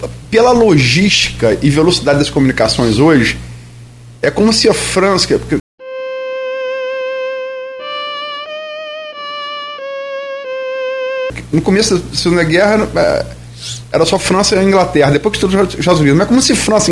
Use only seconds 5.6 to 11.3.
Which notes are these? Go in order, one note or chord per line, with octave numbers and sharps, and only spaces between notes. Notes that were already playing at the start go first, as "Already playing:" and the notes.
C5
D5
D#5
D5
C#5
C5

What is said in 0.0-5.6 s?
pela logística e velocidade das comunicações hoje, é como se a França,